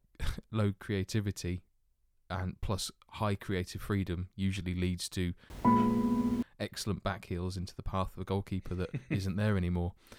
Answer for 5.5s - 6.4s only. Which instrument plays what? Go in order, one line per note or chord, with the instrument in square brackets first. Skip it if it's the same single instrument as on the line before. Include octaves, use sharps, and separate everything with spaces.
[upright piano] A#1 A#2 G#3 B3 B5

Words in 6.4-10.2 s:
excellent back heels into the path of a goalkeeper that isn't there anymore.